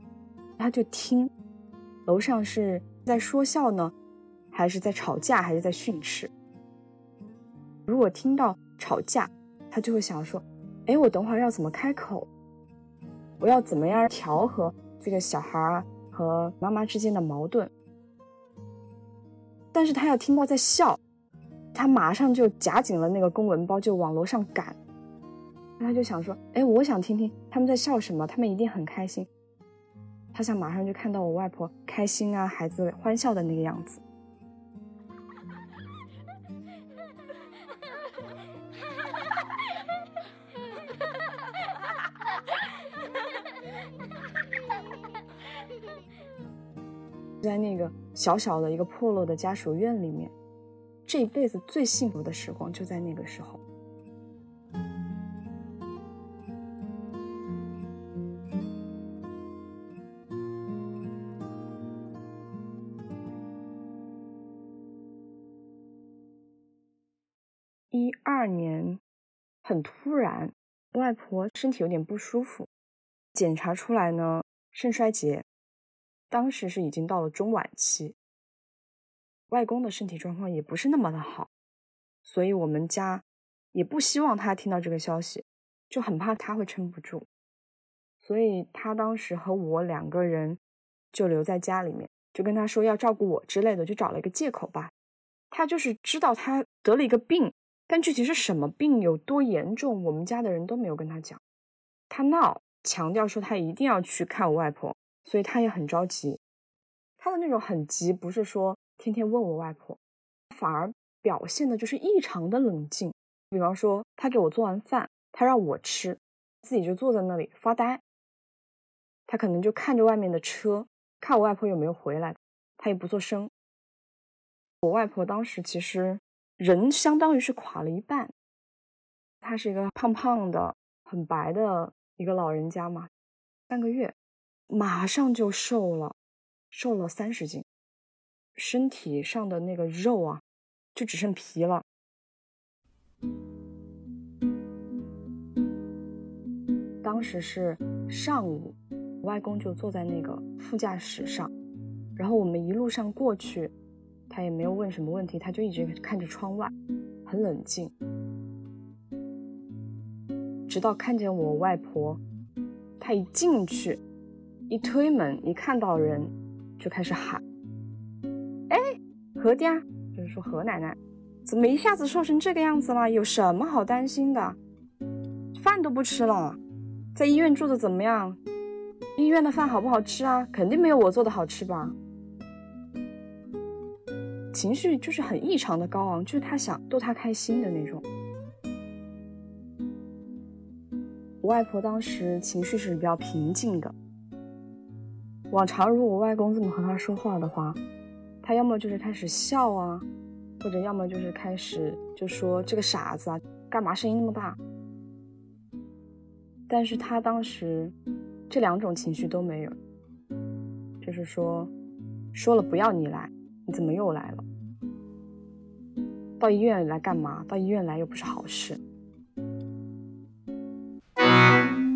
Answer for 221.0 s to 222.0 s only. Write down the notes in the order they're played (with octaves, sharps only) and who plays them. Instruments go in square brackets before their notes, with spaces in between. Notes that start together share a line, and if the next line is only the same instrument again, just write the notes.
[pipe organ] B2 F#3 B3 F#4 B4 [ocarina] E4
[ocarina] B3
C4